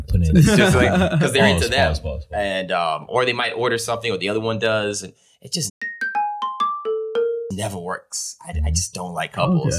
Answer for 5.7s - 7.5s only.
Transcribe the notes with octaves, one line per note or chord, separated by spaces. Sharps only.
A#6
G6
G#5
C6
D6
A4
A#4